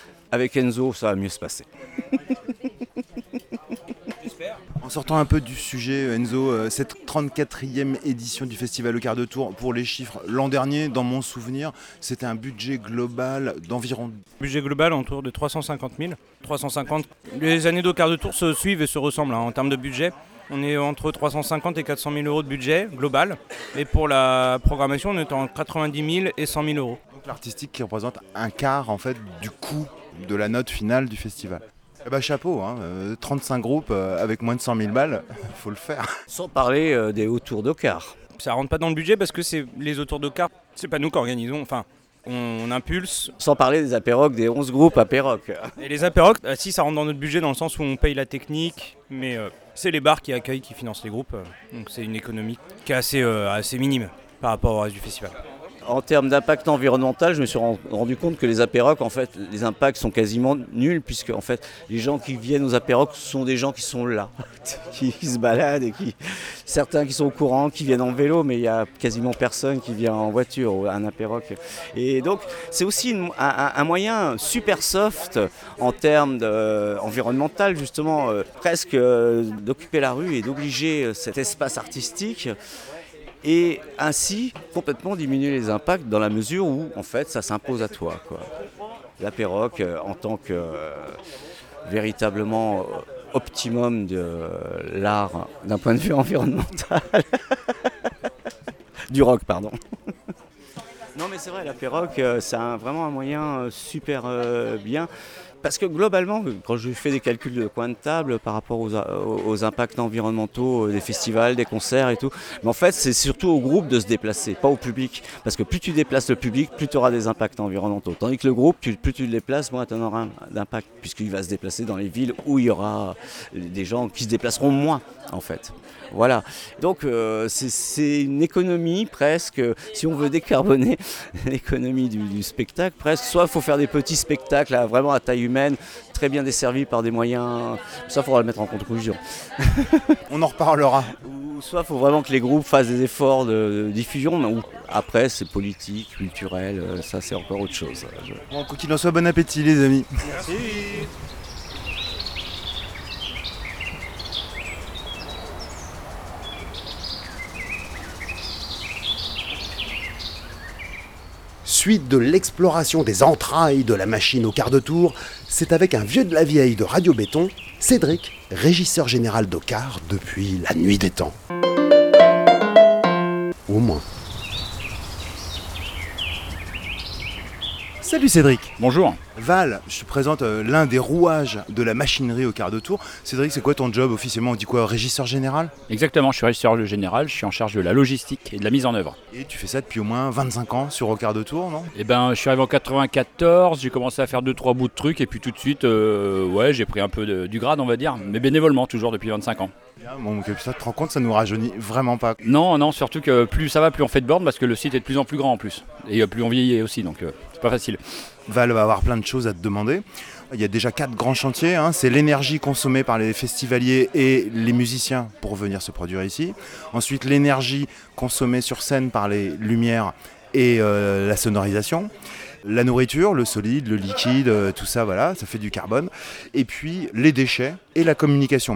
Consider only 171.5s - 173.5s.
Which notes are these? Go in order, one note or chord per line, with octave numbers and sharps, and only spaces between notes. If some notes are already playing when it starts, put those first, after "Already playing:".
Already playing: F3
C5
D4
D5
D5
F3 E5
F5
G#3
E5
F3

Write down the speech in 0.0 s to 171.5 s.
avec Enzo, ça va mieux se passer. En sortant un peu du sujet, Enzo, euh, cette 34e édition du Festival au quart de tour, pour les chiffres, l'an dernier, dans mon souvenir, c'était un budget global d'environ Budget global autour de 350 000. 350. Les années d'au quart de tour se suivent et se ressemblent hein, en termes de budget. On est entre 350 et 400 000 euros de budget global. Et pour la programmation, on est entre 90 000 et 100 000 euros. Donc l'artistique qui représente un quart en fait du coût de la note finale du festival. Eh ben chapeau, hein, euh, 35 groupes euh, avec moins de 100 000 balles, faut le faire. Sans parler euh, des autours d'Ocar. Ça rentre pas dans le budget parce que c'est les autours de cartes, c'est pas nous qui organisons. Enfin, on, impulse. Sans parler des apérocs, des 11 groupes apérocs. Et les apérocs, euh, si ça rentre dans notre budget dans le sens où on paye la technique, mais euh, c'est les bars qui accueillent, qui financent les groupes. euh, donc c'est une économie qui est assez, euh, assez minime par rapport au reste du festival. En termes d'impact environnemental, je me suis ren- rendu compte que les apérocs, en fait, les impacts sont quasiment nuls, puisque en fait, les gens qui viennent aux apérocs sont des gens qui sont là, qui, se baladent et qui, certains qui sont au courant, qui viennent en vélo, mais il y a quasiment personne qui vient en voiture à un apéroc. Et donc, c'est aussi un, moyen super soft en termes de- environnemental, justement, euh, presque euh, d'occuper la rue et d'obliger euh, cet espace artistique et ainsi complètement diminuer les impacts dans la mesure où en fait ça s'impose à toi. La perroque euh, en tant que euh, véritablement euh, optimum de l'art d'un point de vue environnemental. du rock, pardon. non mais c'est vrai, la perroque, c'est vraiment un moyen super bien. Parce que globalement, quand je fais des calculs de coin de table par rapport aux, impacts environnementaux euh, des festivals, des concerts et tout, mais en fait, c'est surtout au groupe de se déplacer, pas au public. Parce que plus tu déplaces le public, plus tu auras des impacts environnementaux. Tandis que le groupe, plus tu le déplaces, moins tu en auras d'impact, puisqu'il va se déplacer dans les villes où il y aura des gens qui se déplaceront moins, en fait. Voilà. Donc, euh, c'est- une économie presque, si on veut décarboner l'économie du, du spectacle, presque. Soit il faut faire des petits spectacles à- vraiment à taille humaine, très bien desservis par des moyens. Ça, il faudra le mettre en conclusion. On en reparlera. Ou soit il faut vraiment que les groupes fassent des efforts de, de diffusion, mais ou- après c'est politique, culturel, euh, ça c'est encore autre chose. Je- Bon, quoi qu'il en soit, bon appétit les amis. Suite de l'exploration des entrailles de la machine au quart de tour, c'est avec un vieux de la vieille de Radio Béton, Cédric, régisseur général d'Ocar depuis la nuit des temps,